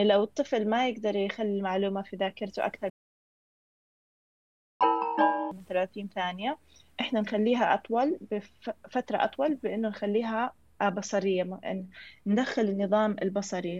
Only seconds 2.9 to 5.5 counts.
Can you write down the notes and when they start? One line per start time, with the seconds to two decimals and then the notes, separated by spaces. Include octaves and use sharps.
4.81 E4 A#4 C#5 G5 A5 B5
5.02 A#5
5.18 D#4 D5 D#5 G#5 B5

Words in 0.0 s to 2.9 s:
لو الطفل ما يقدر يخلي المعلومة في ذاكرته أكثر